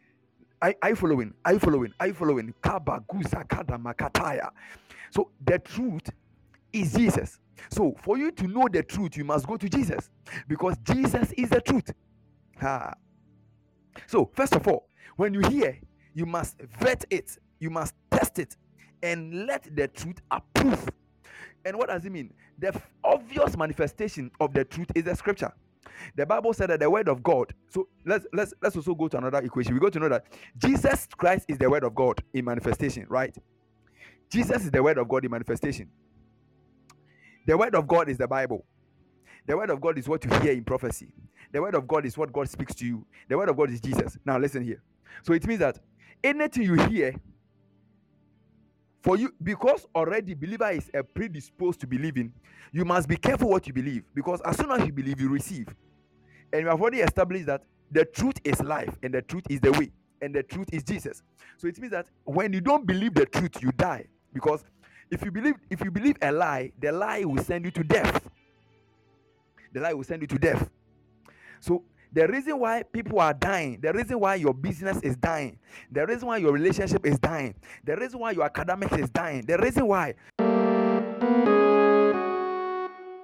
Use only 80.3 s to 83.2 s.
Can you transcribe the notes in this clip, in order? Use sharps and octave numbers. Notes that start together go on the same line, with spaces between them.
G3 A3 A#3
A#3 B3
G#3 C#4 G#4
F#4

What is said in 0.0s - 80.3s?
Are, you following? Are you following? Are you following? So the truth is Jesus. So for you to know the truth, you must go to Jesus because Jesus is the truth. Ha. So first of all, when you hear, you must vet it, you must test it, and let the truth approve. And what does it mean? The obvious manifestation of the truth is the scripture. The Bible said that the word of God. So let's let's let's also go to another equation. We got to know that Jesus Christ is the word of God in manifestation, right? Jesus is the word of God in manifestation. The word of God is the Bible. The word of God is what you hear in prophecy. The word of God is what God speaks to you. The word of God is Jesus. Now listen here. So it means that anything you hear for you because already believer is a predisposed to believing you must be careful what you believe because as soon as you believe you receive. And you have already established that the truth is life and the truth is the way and the truth is jesus. So it means that when you don't believe the truth you die. Because if you believe if you believe a lie the lie will send you to death. The lie will send you to death. So the reason why people are dying, the reason why your business is dying, the reason why your relationship is dying, the reason why your academics is dying, the reason why